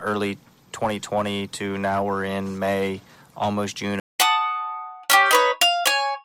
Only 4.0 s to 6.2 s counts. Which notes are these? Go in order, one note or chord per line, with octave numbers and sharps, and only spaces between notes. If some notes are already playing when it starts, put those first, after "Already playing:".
F#5 A5 D#6
C#4 D4 G4
D#4 B4 C#5
F5
C#5 G#5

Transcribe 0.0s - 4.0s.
early 2020 to now we're in May, almost June